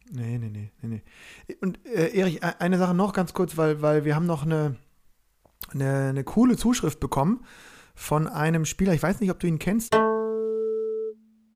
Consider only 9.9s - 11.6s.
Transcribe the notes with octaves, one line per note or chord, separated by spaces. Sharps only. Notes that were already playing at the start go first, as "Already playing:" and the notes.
A3 A4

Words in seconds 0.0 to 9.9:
Nee, nee, nee, nee, nee. Und äh, Erich, e- eine Sache noch ganz kurz, weil, weil wir haben noch eine, eine, eine coole Zuschrift bekommen von einem Spieler. Ich weiß nicht, ob du ihn kennst.